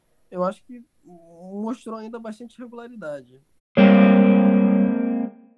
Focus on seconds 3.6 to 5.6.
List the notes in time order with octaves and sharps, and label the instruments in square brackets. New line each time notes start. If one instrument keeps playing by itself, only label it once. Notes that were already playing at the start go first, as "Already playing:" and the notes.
[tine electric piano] G3 C#5 [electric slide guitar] G#3 A#3 C4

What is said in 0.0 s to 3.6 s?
eu acho que mostrou ainda bastante regularidade.